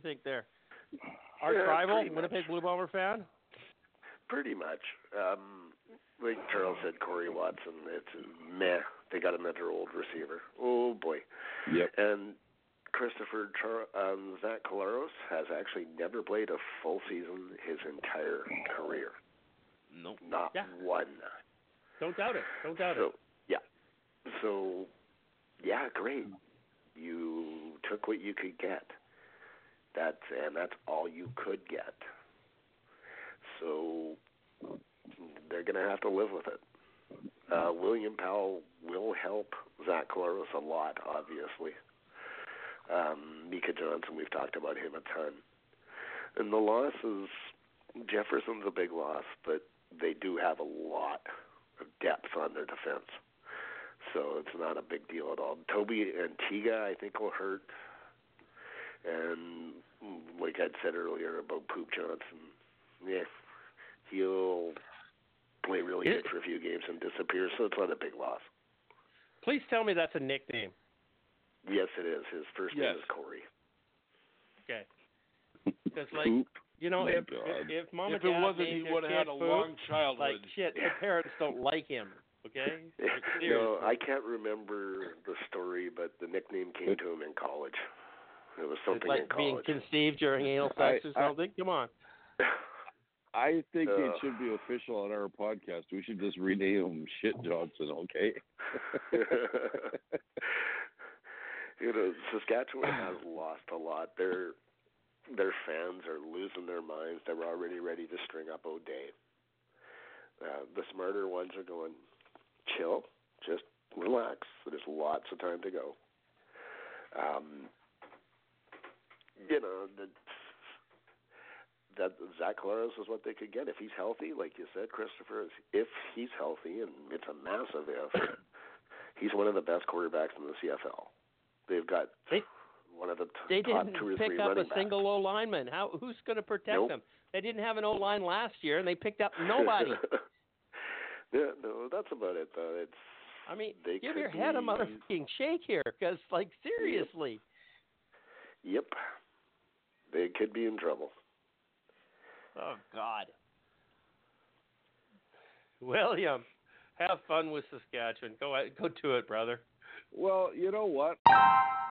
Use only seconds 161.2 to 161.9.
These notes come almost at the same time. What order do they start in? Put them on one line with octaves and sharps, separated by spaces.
A#5 G5 G6 E6 C6